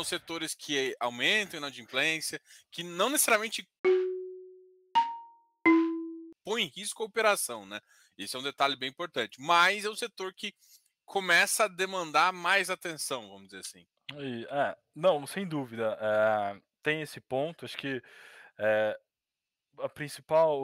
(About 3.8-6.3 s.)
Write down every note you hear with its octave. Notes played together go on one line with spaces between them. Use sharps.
F#4
A#5
E4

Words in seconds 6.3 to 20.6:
põem em risco a operação, né? Isso é um detalhe bem importante. Mas é um setor que começa a demandar mais atenção, vamos dizer assim. É, não, sem dúvida. É, tem esse ponto. Acho que é, a principal,